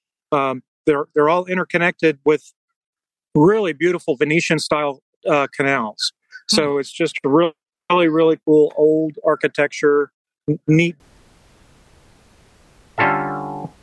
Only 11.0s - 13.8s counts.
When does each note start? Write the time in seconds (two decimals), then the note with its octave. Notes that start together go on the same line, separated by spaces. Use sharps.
12.98 D3 G3 C#4 F4 A4 E5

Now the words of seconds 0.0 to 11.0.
Um, they're they're all interconnected with really beautiful Venetian style uh, canals. So it's just a really really really cool old architecture, n- neat